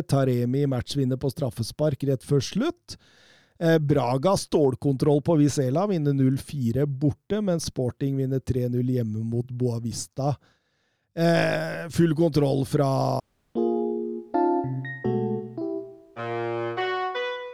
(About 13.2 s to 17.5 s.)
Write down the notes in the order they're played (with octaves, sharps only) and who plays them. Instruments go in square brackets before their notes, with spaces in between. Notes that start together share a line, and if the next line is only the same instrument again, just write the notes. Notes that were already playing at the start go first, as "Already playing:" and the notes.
[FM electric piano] A#3 F4 G#4
C#4 D#4 F4 F5 A5
C3
A#6
B2 G#3 A3 F#4 A4
E4 G4
[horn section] A#2
F#4
B4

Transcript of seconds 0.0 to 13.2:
Taremi matchvinner på straffespark rett før slutt. Eh, Braga stålkontroll på Vizela, vinner 0-4 borte, mens Sporting vinner 3-0 hjemme mot Boavista. Eh, full kontroll fra